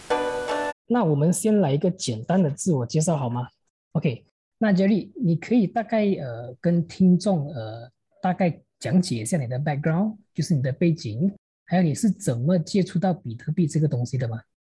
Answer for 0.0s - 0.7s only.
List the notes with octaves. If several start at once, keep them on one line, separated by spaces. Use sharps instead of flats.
B2 B3 D4 B4
B2 A3 D4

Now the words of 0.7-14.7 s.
那我们先来一个简单的自我介绍好吗？OK，那 Jerry，你可以大概呃跟听众呃 大概讲解一下你的 background，就是你的背景，还有你是怎么接触到比特币这个东西的吗？